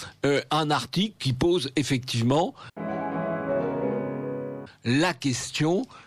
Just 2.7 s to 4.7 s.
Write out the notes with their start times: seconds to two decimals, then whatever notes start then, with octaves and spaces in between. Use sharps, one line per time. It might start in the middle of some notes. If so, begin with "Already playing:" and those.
2.77 E3 G#3 C#4 E4 E5
2.88 F#5
3.00 G#5
3.11 E3 G#3 C#4 E4 F#5
3.23 E5
3.35 E5
3.47 C#3 G#3 B3 F#4 C#5
3.58 A#4
3.70 A#4
3.81 C#3 G#3 B3 B4